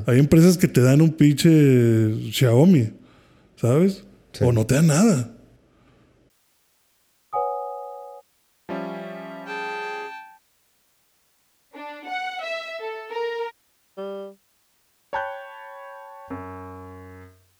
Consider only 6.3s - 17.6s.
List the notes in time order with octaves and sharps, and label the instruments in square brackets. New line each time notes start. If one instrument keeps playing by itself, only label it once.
[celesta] B4 C#5 F#5 G#5 D#6
[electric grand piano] F3 G3 C#4 [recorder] E5
[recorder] G#4 [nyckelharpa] G5 A5
[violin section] D4
F#5
E5
A4
A#4
[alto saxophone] G3
[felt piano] C#5 G5 A5 B5 F#6 G6
F#2